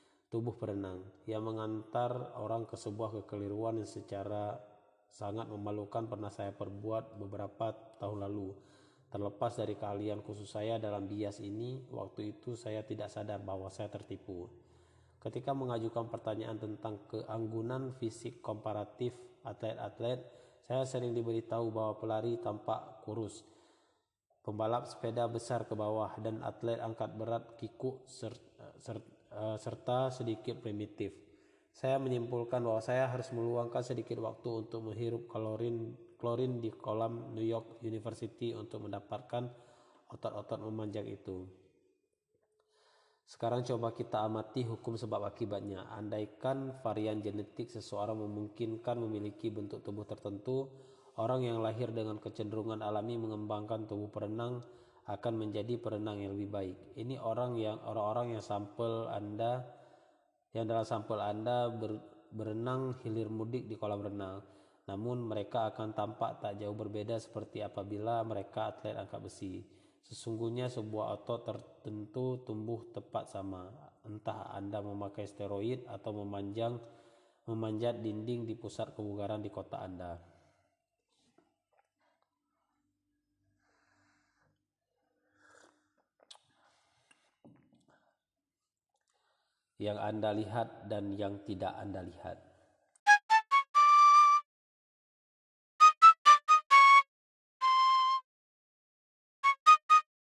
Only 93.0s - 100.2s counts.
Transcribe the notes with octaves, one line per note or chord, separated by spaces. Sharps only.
G#5
A5
C#6
D6
D#6
E6
D6
D#6
C#6
C6
C#6
D#6
D#6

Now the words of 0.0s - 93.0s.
tubuh perenang, yang mengantar orang ke sebuah kekeliruan yang secara sangat memalukan pernah saya perbuat beberapa tahun lalu. Terlepas dari keahlian khusus saya dalam bias ini, waktu itu saya tidak sadar bahwa saya tertipu. Ketika mengajukan pertanyaan tentang keanggunan fisik komparatif atlet-atlet, saya sering diberitahu bahwa pelari tampak kurus, pembalap sepeda besar ke bawah, dan atlet angkat berat kikuk eh, serta sedikit primitif. Saya menyimpulkan bahwa saya harus meluangkan sedikit waktu untuk menghirup klorin klorin di kolam New York University untuk mendapatkan otot-otot memanjang itu. Sekarang coba kita amati hukum sebab akibatnya. Andaikan varian genetik seseorang memungkinkan memiliki bentuk tubuh tertentu, orang yang lahir dengan kecenderungan alami mengembangkan tubuh perenang akan menjadi perenang yang lebih baik. Ini orang yang orang-orang yang sampel Anda yang dalam sampel Anda ber, berenang hilir mudik di kolam renang. Namun mereka akan tampak tak jauh berbeda seperti apabila mereka atlet angkat besi. Sesungguhnya sebuah otot tertentu tumbuh tepat sama, entah Anda memakai steroid atau memanjang memanjat dinding di pusat kebugaran di kota Anda. Yang Anda lihat dan yang tidak Anda lihat.